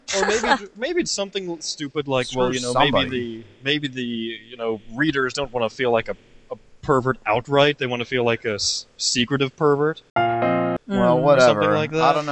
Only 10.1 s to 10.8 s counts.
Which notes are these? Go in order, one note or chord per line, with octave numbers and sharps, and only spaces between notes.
A#2 F5
F3 C4 D#5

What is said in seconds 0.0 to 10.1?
or maybe maybe it's something stupid like Screw well, you know, somebody. maybe the maybe the you know readers don't want to feel like a, a pervert outright. They want to feel like a s- secretive pervert.